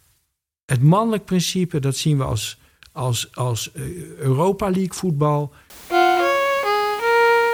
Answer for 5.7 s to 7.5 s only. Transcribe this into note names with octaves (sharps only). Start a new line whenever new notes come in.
F4 F#5
C#5
G#4
A#4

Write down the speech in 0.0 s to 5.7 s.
Het mannelijk principe, dat zien we als, als, als eh, Europa League voetbal.